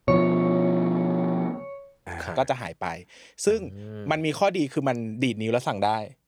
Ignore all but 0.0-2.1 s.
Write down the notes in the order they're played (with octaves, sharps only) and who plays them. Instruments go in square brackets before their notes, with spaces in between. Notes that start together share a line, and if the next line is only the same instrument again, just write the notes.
[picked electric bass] B2 F3 [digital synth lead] C#5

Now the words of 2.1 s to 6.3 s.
ครับก็จะหายไปซึ่งมันมีข้อดีคือมันดีดนิ้วแล้วสั่งได้